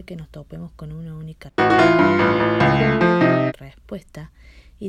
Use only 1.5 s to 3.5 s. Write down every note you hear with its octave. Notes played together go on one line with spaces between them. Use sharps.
A1 F#4
F#4
E3 F4
G2
A1
A1
C#2
A3
F3
C3 D#4